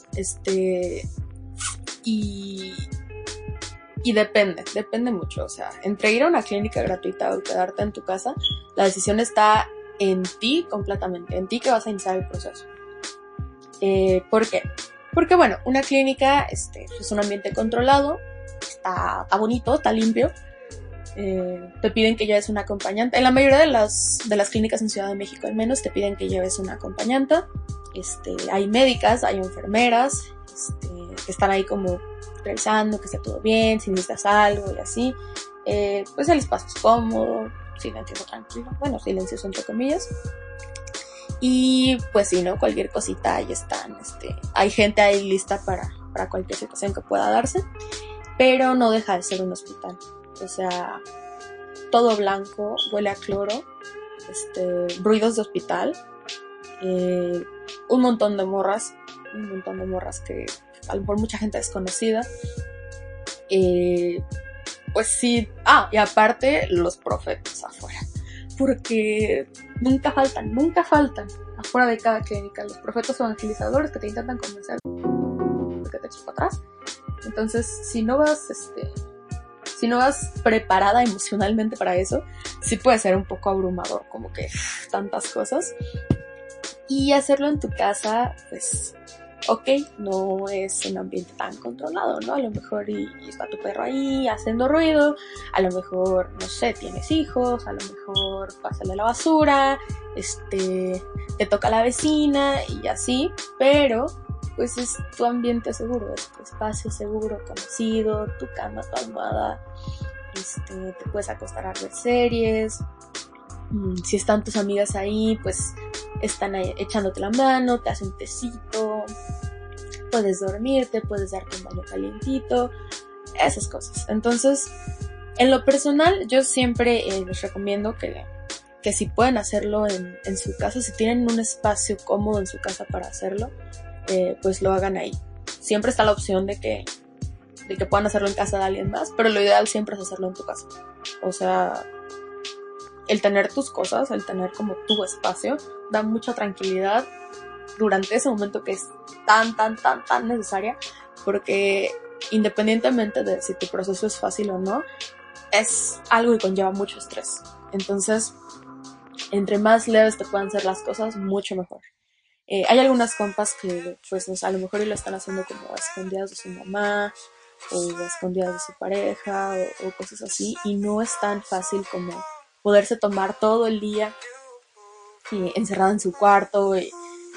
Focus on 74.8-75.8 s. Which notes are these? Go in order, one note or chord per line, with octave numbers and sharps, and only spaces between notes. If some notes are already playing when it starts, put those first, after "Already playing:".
F2
C#3 F3 B3 F#4
F2
C#3 F3 B3 F#4
F2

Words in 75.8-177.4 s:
de que te eches para atrás. Entonces, si no vas, este, si no vas preparada emocionalmente para eso, sí puede ser un poco abrumador, como que tantas cosas. Y hacerlo en tu casa, pues ok, no es un ambiente tan controlado, ¿no? A lo mejor y, está tu perro ahí haciendo ruido, a lo mejor, no sé, tienes hijos, a lo mejor pásale la basura, este, te toca la vecina y así, pero pues es tu ambiente seguro, es tu espacio seguro, conocido, tu cama, tu almohada, este, te puedes acostar a ver series, mm, si están tus amigas ahí, pues están ahí echándote la mano, te hacen tecito, puedes dormirte, puedes darte un baño calientito, esas cosas. Entonces, en lo personal, yo siempre eh, les recomiendo que, que si pueden hacerlo en, en, su casa, si tienen un espacio cómodo en su casa para hacerlo, eh, pues lo hagan ahí. Siempre está la opción de que, de que puedan hacerlo en casa de alguien más, pero lo ideal siempre es hacerlo en tu casa. O sea, el tener tus cosas, el tener como tu espacio, da mucha tranquilidad durante ese momento que es tan, tan, tan, tan necesaria, porque independientemente de si tu proceso es fácil o no, es algo que conlleva mucho estrés. Entonces, entre más leves te puedan ser las cosas, mucho mejor. Eh, hay algunas compas que, pues, a lo mejor lo están haciendo como escondidas de su mamá, o escondidas de su pareja, o cosas así, y no es tan fácil como poderse tomar todo el día eh, encerrado en su cuarto